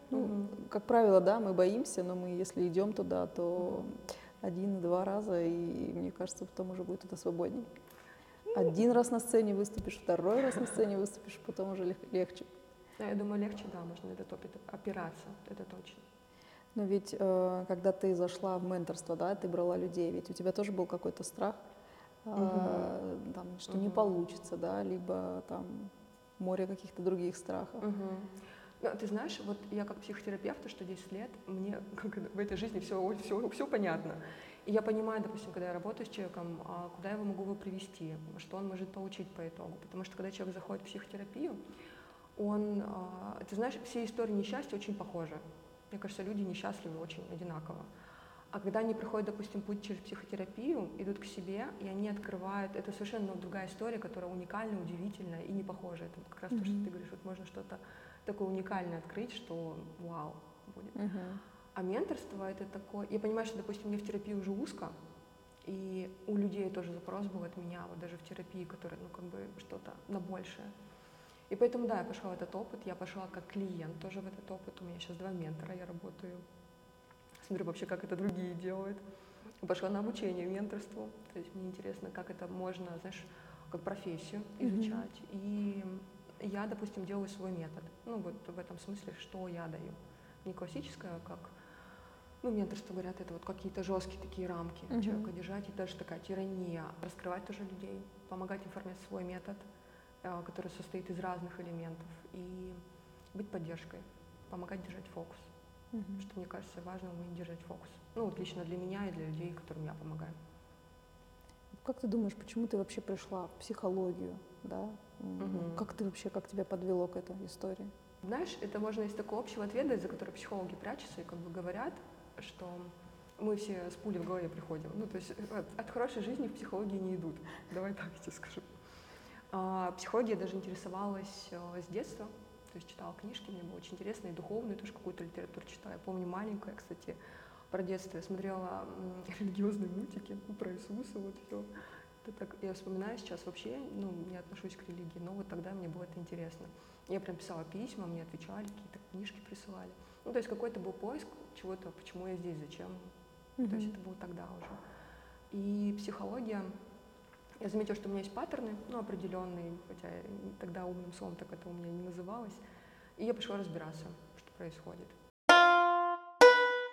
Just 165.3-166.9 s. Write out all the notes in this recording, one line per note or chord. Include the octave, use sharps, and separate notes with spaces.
F4
B4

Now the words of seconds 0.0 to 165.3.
Ну, Мгм. как правило, да, мы боимся, но мы, если идем туда, то один-два раза, и мне кажется, потом уже будет это свободней. Один раз на сцене выступишь, второй раз на сцене выступишь, потом уже лег- легче. Да, я думаю, легче, да, можно этот опыт опираться, это точно. Но ведь э, когда ты зашла в менторство, да, ты брала людей, ведь у тебя тоже был какой-то страх, э, там, что не Мгм. получится, да, либо там море каких-то других страхов. Мгм. Ну, ты знаешь, вот я как психотерапевт, что 10 лет, мне как в этой жизни все, все, все понятно. И я понимаю, допустим, когда я работаю с человеком, а, куда я его могу его привести, что он может получить по итогу. Потому что когда человек заходит в психотерапию, он, а, ты знаешь, все истории несчастья очень похожи. Мне кажется, люди несчастливы очень одинаково. А когда они проходят, допустим, путь через психотерапию, идут к себе, и они открывают, это совершенно другая история, которая уникальная, удивительная и не похожа. Это как раз то, что ты говоришь, вот можно что-то такое уникальное открыть, что вау будет. Мгм. А менторство это такое... Я понимаю, что, допустим, мне в терапии уже узко, и у людей тоже запрос был от меня, вот даже в терапии, которая, ну, как бы что-то на большее. И поэтому, да, я пошла в этот опыт, я пошла как клиент тоже в этот опыт. У меня сейчас два ментора, я работаю, смотрю вообще, как это другие делают. Пошла на обучение менторству, то есть мне интересно, как это можно, знаешь, как профессию изучать. И я, допустим, делаю свой метод. Ну, вот в этом смысле, что я даю. Не классическое, как ну, менторство, говорят, это вот какие-то жесткие такие рамки Мгм. человека держать, и даже такая тирания, раскрывать тоже людей, помогать им формировать свой метод, э, который состоит из разных элементов, и быть поддержкой, помогать держать фокус, Мгм. что, мне кажется, важно уметь держать фокус. Ну, вот лично для меня и для людей, которым я помогаю. Как ты думаешь, почему ты вообще пришла в психологию, да? Мгм. Как ты вообще, как тебя подвело к этой истории? Знаешь, это можно из такого общего ответа, за который психологи прячутся и как бы говорят, что мы все с пулей в голове приходим. Ну, то есть от, от хорошей жизни в психологии не идут. Давай так я тебе скажу. А, психология даже интересовалась э, с детства, то есть читала книжки, мне было очень интересно, и духовную тоже какую-то литературу читала. Я помню маленькая, кстати, про детство. Я смотрела м, религиозные мультики ну, про Иисуса, вот все. Это так, я вспоминаю сейчас вообще, ну, не отношусь к религии, но вот тогда мне было это интересно. Я прям писала письма, мне отвечали, какие-то книжки присылали. Ну, то есть какой-то был поиск чего-то, почему я здесь, зачем. То есть это было тогда уже. И психология, я заметила, что у меня есть паттерны, ну, определенные, хотя тогда умным словом так это у меня не называлось. И я пошла разбираться, что происходит.